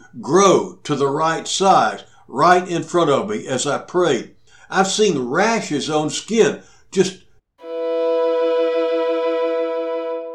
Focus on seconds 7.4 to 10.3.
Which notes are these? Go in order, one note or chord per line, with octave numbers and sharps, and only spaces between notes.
E4 B4